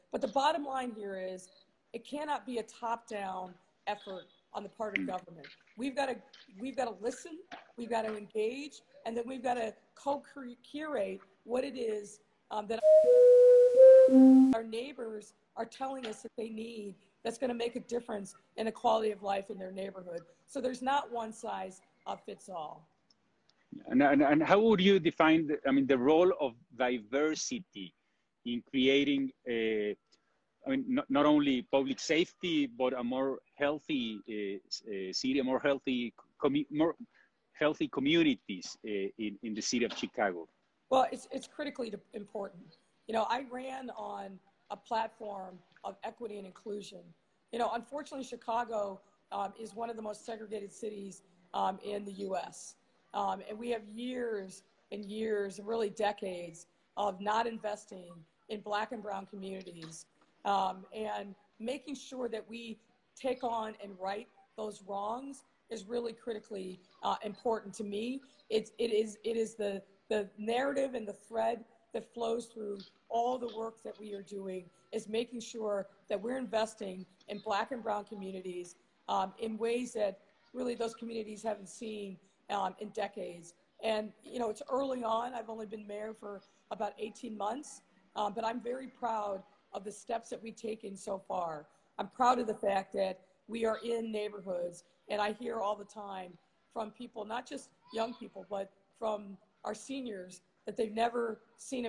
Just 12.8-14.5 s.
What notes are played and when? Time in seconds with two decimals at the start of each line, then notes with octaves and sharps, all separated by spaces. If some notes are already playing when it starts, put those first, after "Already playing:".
12.83 D#5
13.05 B4
13.76 C5
14.11 C4